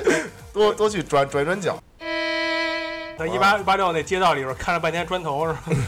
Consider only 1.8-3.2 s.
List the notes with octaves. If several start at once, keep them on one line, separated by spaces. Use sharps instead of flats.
E4 D#5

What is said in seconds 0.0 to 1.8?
多多去转转转角啊。